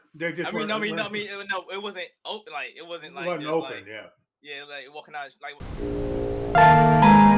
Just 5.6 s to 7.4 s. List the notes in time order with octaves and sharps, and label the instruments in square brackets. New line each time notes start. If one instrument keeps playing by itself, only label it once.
[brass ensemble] A#1
[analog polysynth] D#3 A#3 [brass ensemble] A4 A#4 E5 [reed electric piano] F5 A5
[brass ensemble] G#3 [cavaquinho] B4 G#5 A#5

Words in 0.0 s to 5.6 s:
They just I mean, no, I mean, no, I mean, it, no, it wasn't open. Like it wasn't it like wasn't open, like- yeah. Yeah, like walking out, like